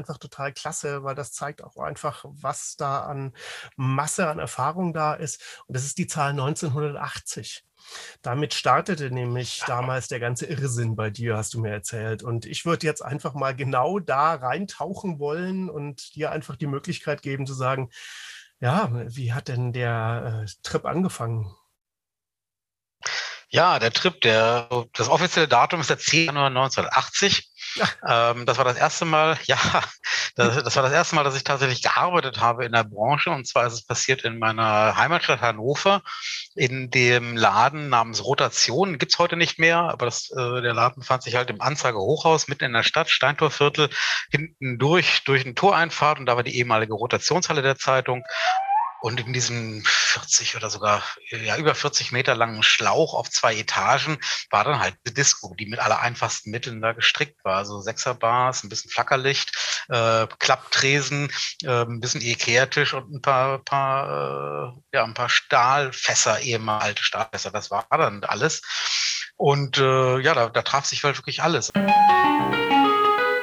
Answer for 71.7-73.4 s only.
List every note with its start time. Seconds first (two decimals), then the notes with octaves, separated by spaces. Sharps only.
71.76 G3
71.88 G#5
72.09 F#4
72.24 D4
72.39 C2
72.53 A#4
72.71 C#4
72.84 G#4
73.05 G#4
73.18 B4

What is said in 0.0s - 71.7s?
einfach total klasse, weil das zeigt auch einfach, was da an Masse an Erfahrung da ist. Und das ist die Zahl 1980. Damit startete nämlich damals der ganze Irrsinn bei dir, hast du mir erzählt. Und ich würde jetzt einfach mal genau da reintauchen wollen und dir einfach die Möglichkeit geben zu sagen, ja, wie hat denn der äh, Trip angefangen? Ja, der Trip, der, das offizielle Datum ist der 10. Januar 1980. Ja. Ähm, das war das erste Mal, ja, das, das, war das erste Mal, dass ich tatsächlich gearbeitet habe in der Branche. Und zwar ist es passiert in meiner Heimatstadt Hannover in dem Laden namens Rotation. Gibt's heute nicht mehr, aber das, äh, der Laden fand sich halt im Anzeiger-Hochhaus mitten in der Stadt, Steintorviertel, hinten durch, durch eine Toreinfahrt. Und da war die ehemalige Rotationshalle der Zeitung. Und in diesem 40 oder sogar ja, über 40 Meter langen Schlauch auf zwei Etagen war dann halt die Disco, die mit aller einfachsten Mitteln da gestrickt war. Also Sechserbars, ein bisschen Flackerlicht, äh, Klapptresen, äh, ein bisschen Ikea-Tisch und ein paar, paar, äh, ja, ein paar Stahlfässer, ehemalige Stahlfässer. Das war dann alles. Und äh, ja, da, da traf sich halt wirklich alles.